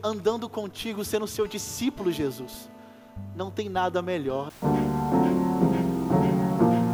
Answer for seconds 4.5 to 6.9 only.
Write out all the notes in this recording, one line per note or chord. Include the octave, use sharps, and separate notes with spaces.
D2 D3 G3 A#3
D3 F#3 A3 C4 F4
C2 C3 F3 G#3
D#2 C#3 F#3 A3
A#2 F3 A#3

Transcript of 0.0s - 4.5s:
andando contigo, sendo seu discípulo, Jesus. Não tem nada melhor,